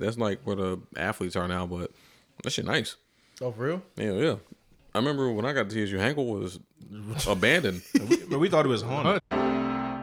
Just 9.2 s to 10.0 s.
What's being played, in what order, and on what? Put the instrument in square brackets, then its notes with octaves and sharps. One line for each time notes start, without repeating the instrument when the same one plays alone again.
[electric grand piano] C2 C3 A3 [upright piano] D4 G4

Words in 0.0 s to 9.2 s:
That's like where the athletes are now, but that shit nice. Oh, for real? Yeah, yeah. I remember when I got to TSU, Hankel was abandoned. But we thought it was haunted.